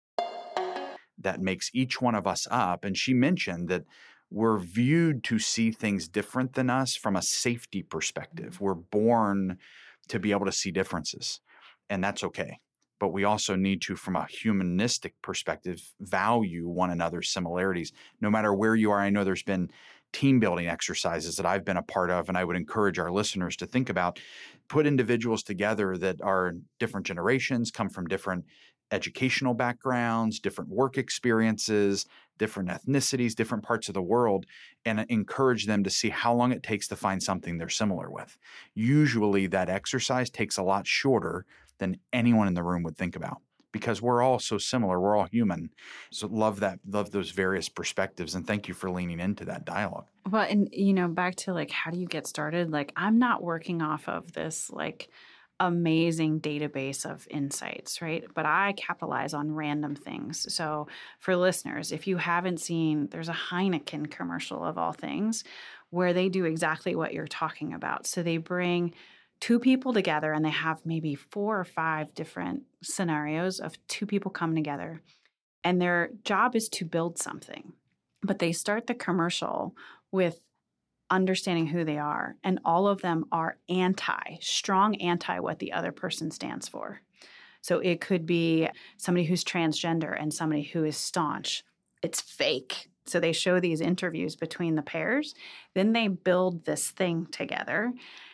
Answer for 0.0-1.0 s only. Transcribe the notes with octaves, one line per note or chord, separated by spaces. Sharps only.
F5
F#3
C#4